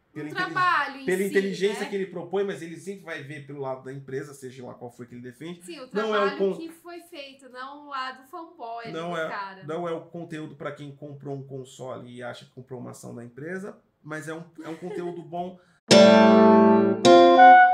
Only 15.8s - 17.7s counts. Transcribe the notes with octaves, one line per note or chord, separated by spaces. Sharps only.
A2 G3 A3 G4
C4 F4
F#5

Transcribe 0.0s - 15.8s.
pela, um trabalho pela si, inteligência né? que ele propõe, mas ele sempre vai ver pelo lado da empresa, seja lá qual foi que ele defende. Sim, o Não trabalho é o con- que foi feito, não o lado fanboy Não do é, cara. não é o conteúdo para quem comprou um console e acha que comprou uma ação da empresa, mas é um, é um conteúdo bom